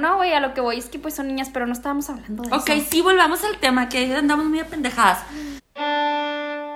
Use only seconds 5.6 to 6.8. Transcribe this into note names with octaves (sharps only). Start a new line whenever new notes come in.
D4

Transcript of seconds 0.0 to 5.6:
No, güey, a lo que voy es que pues son niñas, pero no estábamos hablando de Ok, eso. sí, volvamos al tema, que andamos muy apendejadas.